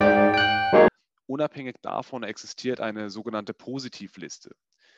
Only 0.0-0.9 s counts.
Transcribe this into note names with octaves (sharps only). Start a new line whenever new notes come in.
G#2 D5 G5
G5 F#6
F#3 G#3 A#3 D#4 G#4 C#5